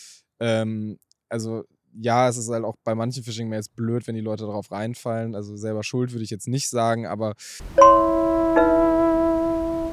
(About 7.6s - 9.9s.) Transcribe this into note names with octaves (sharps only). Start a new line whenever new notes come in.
E4 C#5 C6
D#4 B4 E5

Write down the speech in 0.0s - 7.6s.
Ähm, also ja, es ist halt auch bei manchen Phishing-Mails blöd, wenn die Leute darauf reinfallen. Also selber schuld würde ich jetzt nicht sagen, aber